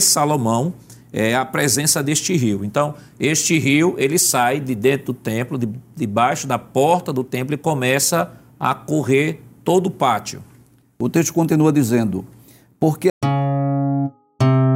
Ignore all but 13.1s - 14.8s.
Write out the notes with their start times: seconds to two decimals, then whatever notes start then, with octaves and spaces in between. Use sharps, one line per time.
13.23 C#3
14.40 C3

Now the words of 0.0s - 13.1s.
Salomão é a presença deste rio. Então, este rio ele sai de dentro do templo, de, debaixo da porta do templo e começa a correr todo o pátio. O texto continua dizendo: Porque